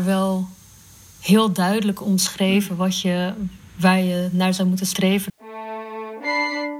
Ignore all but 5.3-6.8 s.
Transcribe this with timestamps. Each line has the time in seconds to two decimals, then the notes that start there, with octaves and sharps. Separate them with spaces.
5.41 A3
6.23 D4 B5 C7